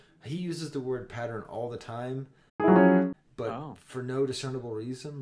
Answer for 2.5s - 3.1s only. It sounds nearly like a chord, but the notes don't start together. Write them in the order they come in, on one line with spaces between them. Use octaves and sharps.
G#4 E4 F#3 F3 C#4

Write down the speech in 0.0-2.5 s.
he uses the word pattern all the time,